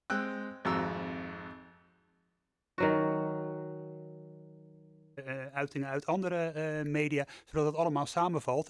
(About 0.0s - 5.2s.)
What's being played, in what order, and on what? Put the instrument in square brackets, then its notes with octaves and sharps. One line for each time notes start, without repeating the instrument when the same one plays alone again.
[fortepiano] G#3 C4 G5 E6 F#6
G#1 F2 F#4 A#5 E6
[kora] D#3 F#3 F#4